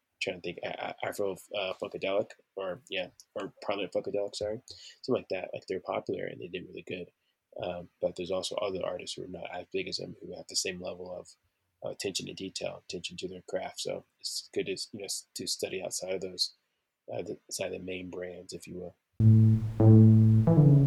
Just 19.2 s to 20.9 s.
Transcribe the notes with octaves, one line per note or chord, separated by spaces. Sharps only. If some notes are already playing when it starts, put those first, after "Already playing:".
Already playing: A2
A2
E3
D3
C#3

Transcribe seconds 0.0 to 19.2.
trying to think Afro uh, Funkadelic or yeah, or Parliament Funkadelic, sorry, something like that. Like they're popular and they did really good. Um, but there's also other artists who are not as big as them who have the same level of uh, attention to detail, attention to their craft. So it's good to you know to study outside of those, uh, the, outside of the main brands, if you will.